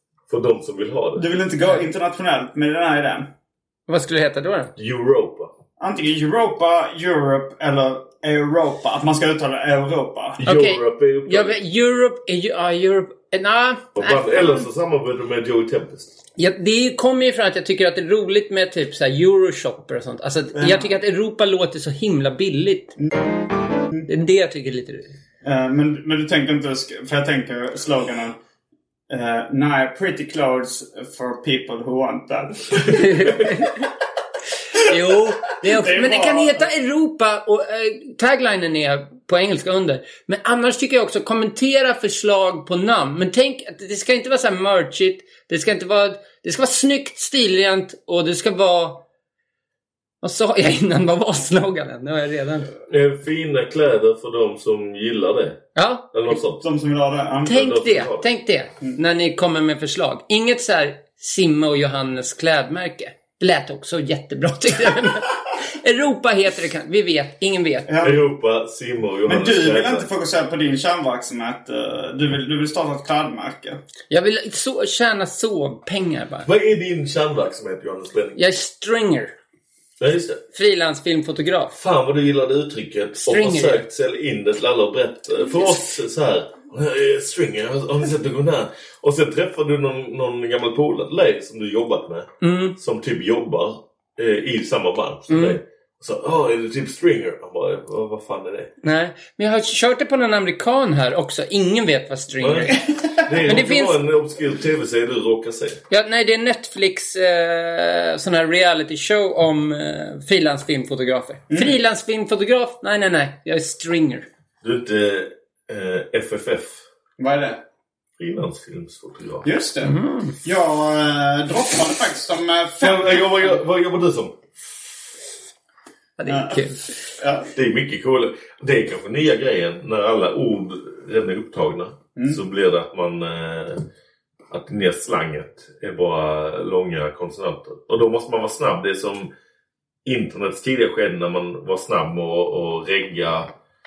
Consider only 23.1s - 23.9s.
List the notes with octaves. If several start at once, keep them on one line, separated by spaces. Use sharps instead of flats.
A#1 D#3 G3 A#4 C#5 C7
F3 G#3 D#4
D#2 A2 G3 A3 G4 D6
E3 A3 C#4 D4 B4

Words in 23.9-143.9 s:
Det är det jag tycker är lite roligt. Eh, men, men du tänker inte... För jag tänker sloganen. Uh, nej, pretty clothes for people who want that. Jo, det är också, Det är men det kan heta Europa och eh, taglinen är på engelska under. Men annars tycker jag också kommentera förslag på namn. Men tänk att det ska inte vara så här merchigt. Det ska inte vara... Det ska vara snyggt, stilrent och det ska vara... Vad sa jag innan? Vad var sloganen? Nu har jag redan... Fina kläder för de som gillar det. Ja, Eller något sånt. De som vill ha det. Tänk det. Tänk det. När ni kommer med förslag. Inget så här Simma och Johannes klädmärke. Det lät också jättebra tyckte jag. Europa heter det. kan- Vi vet. Ingen vet. Ja. Europa, Simon och Men Johannes du vill inte fokusera på din kärnverksamhet. eh, Du vill, du vill starta ett klädmärke. Jag vill så, tjäna så pengar bara. Vad är din kärnverksamhet Johannes Benning? Jag är stringer. Ja, just det. Frilansfilmfotograf. Fan vad du gillade uttrycket och Stringer. försökt sälja in det till alla och berätta. För oss så här. "Eh, Stringer, har ni sett någon här? Och sen träffade du någon, någon gammal polare som du jobbat med. Mm. Som typ jobbar eh, i samma bransch som dig. Så, ja är det typ Stringer? Han bara, vad, vad fan är det? Nej, men jag har kört det på någon amerikan här också. Ingen vet vad stringer är. Det är det finns- en obskyr tv-serie du råkar se. Ja, nej, det är Netflix eh, sån här reality show om eh, frilansfilmfotografer. Frilansfilmfotograf? Nej, nej, nej. Jag är stringer. Du är inte eh, FFF. Vad är det? Frilansfilmsfotograf. Just det. Mm. Jag eh, droppade faktiskt om eh, fem... Vad vad jobbar du som? Ja, det är kul. Ja. Det är mycket cool. Det är kanske nya grejen när alla ord redan är upptagna. Så blir det att man... Eh, att ner slanget är bara långa konsonanter. Och då måste man vara snabb. Det är som internets tidiga skede när man var snabb att att regga